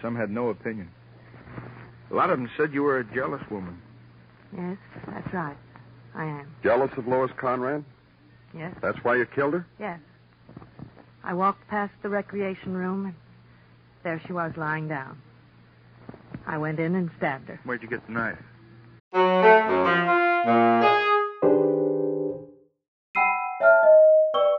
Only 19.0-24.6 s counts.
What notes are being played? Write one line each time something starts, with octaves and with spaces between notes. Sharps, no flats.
F#3
A3
F#2
F3
F4
A#2
G#4
D#3 D4 G4 G#4 B4 C5
F#5 G5 B5 E6 C7 D#7
C#5 E5 G5 A5 F6
D#5
B4 D5 G5 C#6 E6 G7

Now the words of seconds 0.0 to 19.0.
Some had no opinion. A lot of them said you were a jealous woman. Yes, that's right. I am. Jealous of Lois Conrad? Yes, That's why you killed her? yes. I walked past the recreation room, and there she was lying down. I went in and stabbed her. Where'd you get the knife?